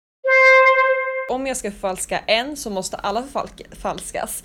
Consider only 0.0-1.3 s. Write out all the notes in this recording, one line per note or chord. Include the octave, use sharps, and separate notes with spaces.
C5